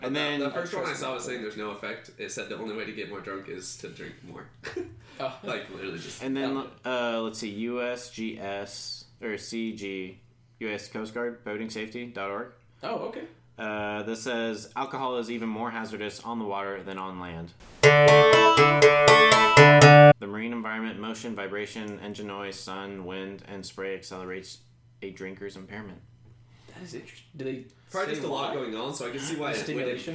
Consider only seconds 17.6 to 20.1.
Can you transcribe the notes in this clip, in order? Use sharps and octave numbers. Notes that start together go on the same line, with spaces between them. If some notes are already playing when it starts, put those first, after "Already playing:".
D3
A3
E4
D3
D3
A3
E4
D3
D3